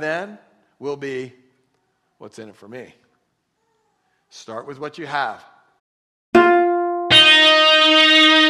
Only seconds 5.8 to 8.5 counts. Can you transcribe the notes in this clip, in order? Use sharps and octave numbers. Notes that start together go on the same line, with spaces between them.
F4
D#4